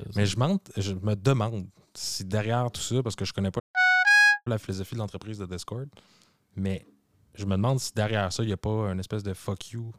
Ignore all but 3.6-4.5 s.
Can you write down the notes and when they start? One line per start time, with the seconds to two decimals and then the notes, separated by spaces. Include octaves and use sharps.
3.76 F#5
4.05 G#5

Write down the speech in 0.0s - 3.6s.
Mais je, mente- je me demande si derrière tout ça, parce que je connais pas